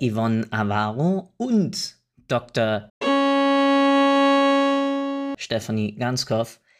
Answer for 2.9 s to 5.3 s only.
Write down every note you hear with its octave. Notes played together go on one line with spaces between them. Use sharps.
C#4 C#5